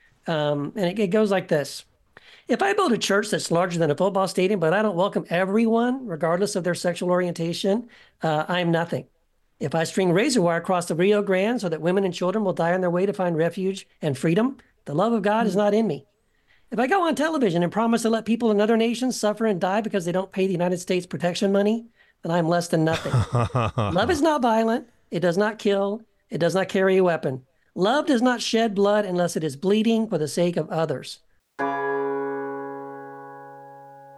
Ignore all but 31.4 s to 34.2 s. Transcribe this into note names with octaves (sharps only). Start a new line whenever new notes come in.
C#3 B4 C#5 D6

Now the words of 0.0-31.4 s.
Um, and it, it goes like this. If I build a church that's larger than a football stadium, but I don't welcome everyone, regardless of their sexual orientation, uh, I'm nothing. If I string razor wire across the Rio Grande so that women and children will die on their way to find refuge and freedom, the love of God is not in me. If I go on television and promise to let people in other nations suffer and die because they don't pay the United States protection money, then I'm less than nothing. Love is not violent. It does not kill. It does not carry a weapon. Love does not shed blood unless it is bleeding for the sake of others.